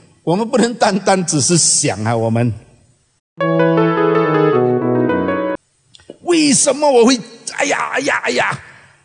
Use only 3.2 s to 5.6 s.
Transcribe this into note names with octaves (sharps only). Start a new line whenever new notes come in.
E3 C#5
B4
A4
E3 G#4
A4
D#3
G#4
B2 F#4
B2 E4
D#4
F#2 B4
C#5